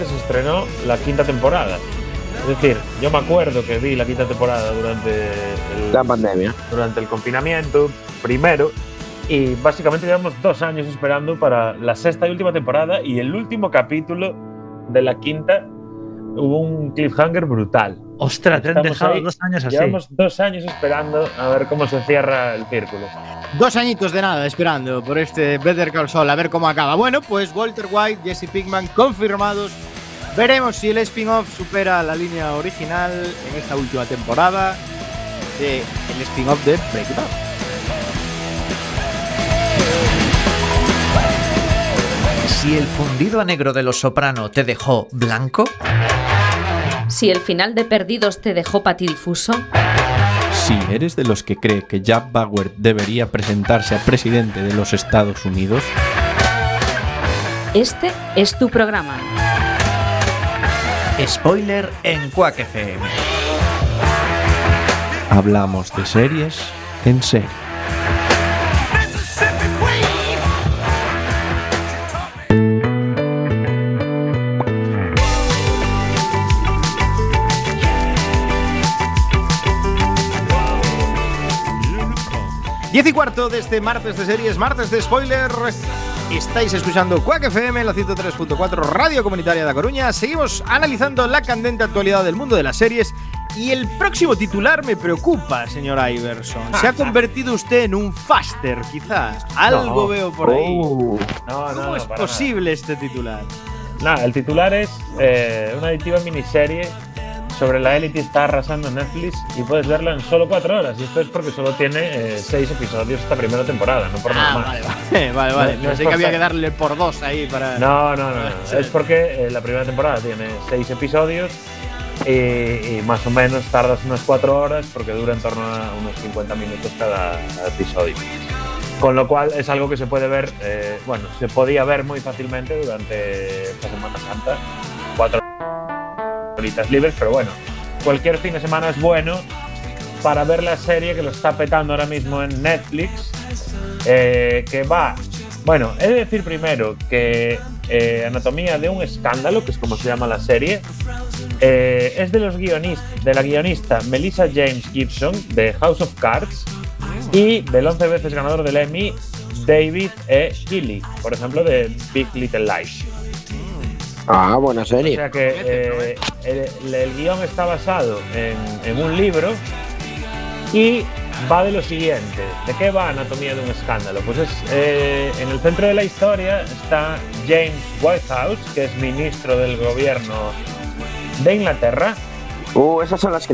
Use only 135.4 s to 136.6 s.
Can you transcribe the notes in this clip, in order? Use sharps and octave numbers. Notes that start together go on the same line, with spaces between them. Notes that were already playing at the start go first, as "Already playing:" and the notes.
Already playing: F4
E3
D4
A3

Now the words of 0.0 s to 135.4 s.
se estrenó la quinta temporada. Es decir, yo me acuerdo que vi la quinta temporada durante el, La pandemia. durante el confinamiento primero y básicamente llevamos dos años esperando para la sexta y última temporada y el último capítulo de la quinta hubo un cliffhanger brutal. Ostras, te han dejado ahí, dos años así. Llevamos dos años esperando a ver cómo se cierra el círculo. Dos añitos de nada esperando por este Better Call Saul, a ver cómo acaba. Bueno, pues Walter White, Jesse Pinkman confirmados. Veremos si el spin-off supera la línea original en esta última temporada de el spin-off de Breaking Bad. Si el fundido a negro de los soprano te dejó blanco, Si el final de Perdidos te dejó patidifuso, Si eres de los que cree que Jack Bauer debería presentarse a presidente de los Estados Unidos, este es tu programa. spoiler en Quack FM. hablamos de series en serie. Diez y cuarto de este martes de series, martes de spoiler. Estáis escuchando Quack FM, la 103.4 Radio Comunitaria de A Coruña. Seguimos analizando la candente actualidad del mundo de las series. Y el próximo titular me preocupa, señor Iverson. ¿Se ha convertido usted en un faster, quizá? Algo No. veo por ahí. No, no, ¿Cómo es posible este titular? Nada, el titular es eh, una adictiva miniserie sobre la élite está arrasando Netflix y puedes verla en solo cuatro horas. Y esto es porque solo tiene eh, seis episodios esta primera temporada, no por nada Ah, más. vale, vale, vale, vale. No, no Pensé que había que darle por dos ahí para. No, no, no. no. Es porque eh, la primera temporada tiene seis episodios y, y más o menos tardas unas cuatro horas porque dura en torno a unos 50 minutos cada, cada episodio. Con lo cual es algo que se puede ver, eh, bueno, se podía ver muy fácilmente durante esta Semana Santa, cuatro